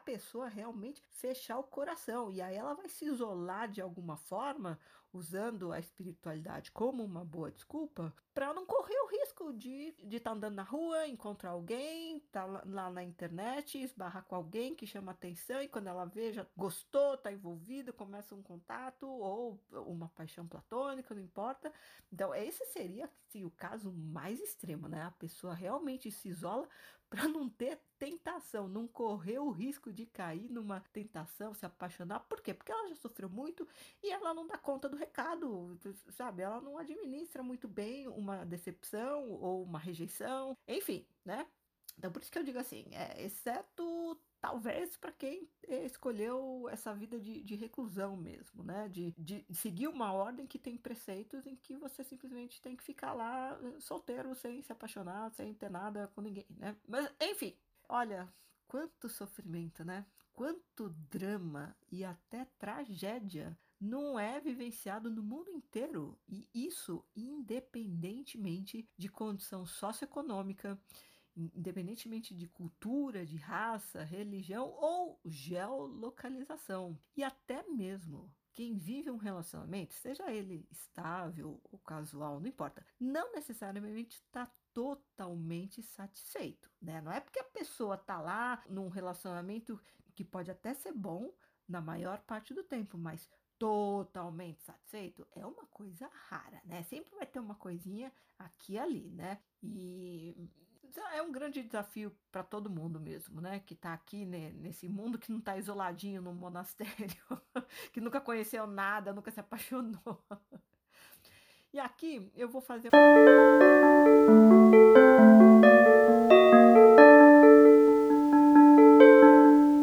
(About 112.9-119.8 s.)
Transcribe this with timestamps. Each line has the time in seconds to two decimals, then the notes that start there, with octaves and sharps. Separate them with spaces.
112.93 D4 D5
113.16 A4
113.27 C5
113.38 D4
113.61 F#4 D5
113.83 D4
114.06 A4
114.28 A3
114.51 F#4
114.73 A4
114.95 C4 C5
115.18 A3
115.40 F#4
115.63 A#3 D5
115.86 A4
116.08 A#3
116.30 F#4 D#5
116.53 A#3
116.75 A4
116.98 D4 D5
117.20 D4
117.43 A4
117.65 A4
117.88 D4
118.10 D4
118.33 D4
118.56 D4
118.78 A4
119.00 A4 C5
119.23 D4
119.45 D4